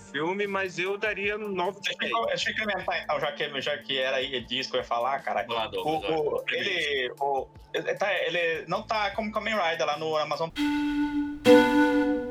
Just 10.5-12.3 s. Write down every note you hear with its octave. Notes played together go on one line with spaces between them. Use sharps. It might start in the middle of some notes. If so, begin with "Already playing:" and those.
D4
B3 D4